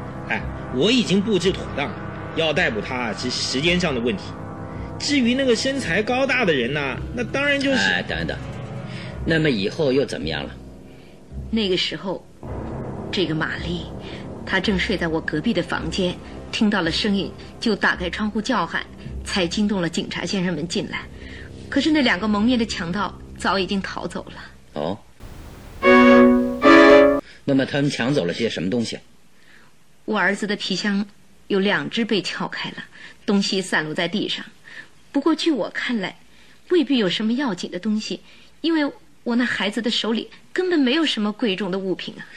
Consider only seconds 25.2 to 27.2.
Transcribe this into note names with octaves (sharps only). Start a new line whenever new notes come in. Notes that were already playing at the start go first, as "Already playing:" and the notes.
B3 F#4 C#5
C#4 E4 G#4 D5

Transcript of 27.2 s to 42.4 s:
那么他们抢走了些什么东西？我儿子的皮箱有两只被撬开了，东西散落在地上。不过据我看来，未必有什么要紧的东西，因为我那孩子的手里根本没有什么贵重的物品啊。